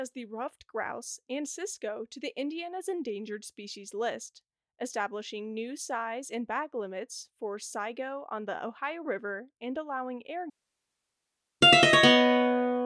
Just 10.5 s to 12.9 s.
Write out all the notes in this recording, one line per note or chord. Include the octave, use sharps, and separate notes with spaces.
F5
E5
D#5
C#5
B3